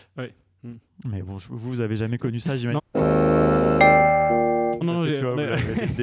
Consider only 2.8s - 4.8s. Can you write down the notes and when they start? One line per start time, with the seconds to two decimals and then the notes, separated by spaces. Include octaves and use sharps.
2.95 G#1 D#2
3.81 D5 G5 C7
4.30 A#2